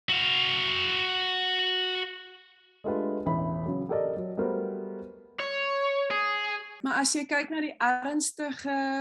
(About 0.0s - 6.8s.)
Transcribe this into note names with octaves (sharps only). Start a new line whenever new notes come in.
F#4 F5
G#3 A3 D4 F4 G4 B4
E1 A1 E4 B5
C#3 F#3
G4 A4 A#4 D5 D#5
F#3
G3 A3 B3 F#4 A#4 C5
C#5
G#4